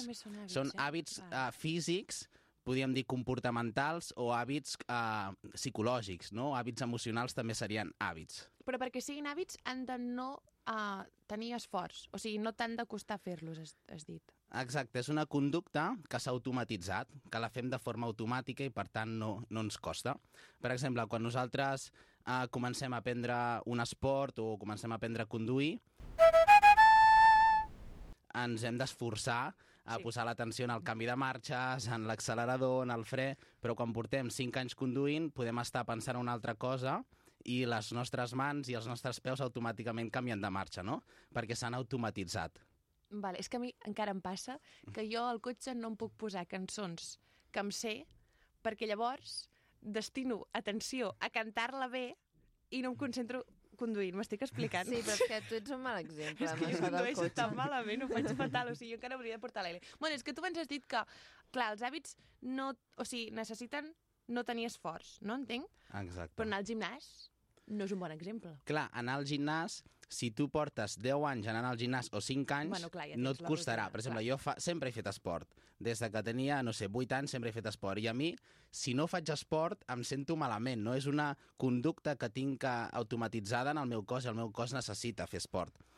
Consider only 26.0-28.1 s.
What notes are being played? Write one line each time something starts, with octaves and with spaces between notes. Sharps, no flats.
E5
E5
G#5
G#5
A5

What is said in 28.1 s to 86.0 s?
ens hem d'esforçar a sí. posar l'atenció en el canvi de marxes, en l'accelerador, en el fre, però quan portem 5 anys conduint podem estar pensant en una altra cosa i les nostres mans i els nostres peus automàticament canvien de marxa, no? Perquè s'han automatitzat. Vale, és que a mi encara em passa que jo al cotxe no em puc posar cançons que em sé, perquè llavors destino atenció a cantar-la bé i no em concentro conduint. M'estic explicant? Sí, però és que tu ets un mal exemple És que jo condueixo tan malament, ho faig fatal, o sigui, jo encara hauria de portar l'L. Bueno, és que tu abans has dit que, clar, els hàbits no, o sigui, necessiten no tenir esforç, no entenc? Exacte. Però anar al gimnàs no és un bon exemple. Clar, anar al gimnàs, si tu portes 10 anys anant al gimnàs o 5 anys, Bueno, clar, ja no et costarà. rutina, per exemple, clar. jo fa, sempre he fet esport. Des de que tenia, no sé, 8 anys sempre he fet esport. I a mi, si no faig esport, em sento malament. No és una conducta que tinc automatitzada en el meu cos i el meu cos necessita fer esport.